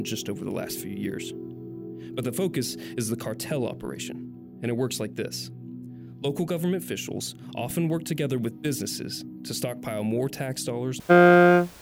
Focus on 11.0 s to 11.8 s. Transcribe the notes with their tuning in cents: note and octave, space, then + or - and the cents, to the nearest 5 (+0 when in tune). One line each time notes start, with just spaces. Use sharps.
F3 +15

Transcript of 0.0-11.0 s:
just over the last few years. But the focus is the cartel operation, and it works like this. Local government officials often work together with businesses to stockpile more tax dollars